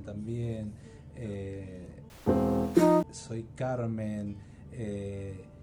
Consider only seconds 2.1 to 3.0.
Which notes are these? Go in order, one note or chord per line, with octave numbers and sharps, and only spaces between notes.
E1 C4
F3 D#4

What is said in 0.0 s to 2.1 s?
también. Eh,